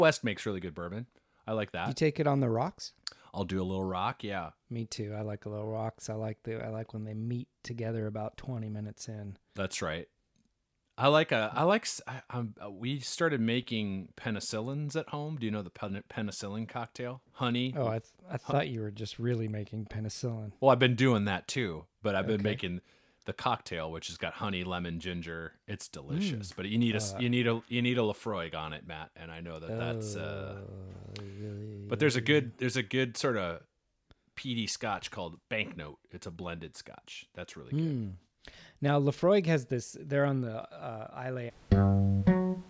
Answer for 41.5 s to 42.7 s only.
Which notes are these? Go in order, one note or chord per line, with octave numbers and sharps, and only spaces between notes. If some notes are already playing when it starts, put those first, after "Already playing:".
G2
F#3